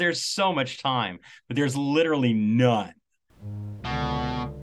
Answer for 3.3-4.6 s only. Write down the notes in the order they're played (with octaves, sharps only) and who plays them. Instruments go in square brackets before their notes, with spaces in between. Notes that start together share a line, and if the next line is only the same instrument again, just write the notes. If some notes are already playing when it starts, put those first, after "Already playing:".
[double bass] G#2
[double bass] C#2 D3 [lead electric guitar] B2